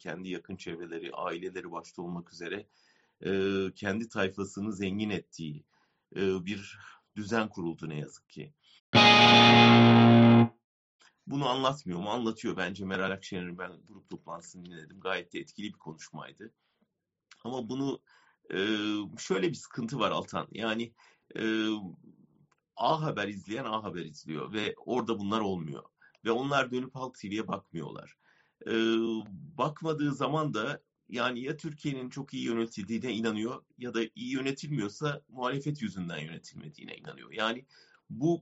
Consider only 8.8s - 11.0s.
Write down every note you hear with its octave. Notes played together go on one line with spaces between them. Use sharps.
A#2 G#4 D#5